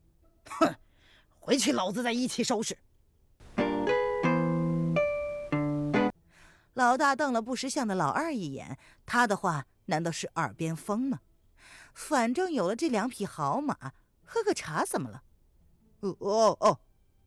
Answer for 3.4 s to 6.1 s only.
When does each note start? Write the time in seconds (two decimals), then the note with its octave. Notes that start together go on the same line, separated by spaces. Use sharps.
3.58 G2 A#2 D4 A#4
3.87 G#4 B4
4.23 E3 B3 C5
4.96 D5
5.52 D3
5.94 B2 G#3 B3 D4 B4